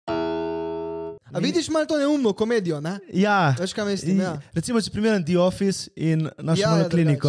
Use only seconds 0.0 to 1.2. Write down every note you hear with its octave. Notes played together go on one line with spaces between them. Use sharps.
E2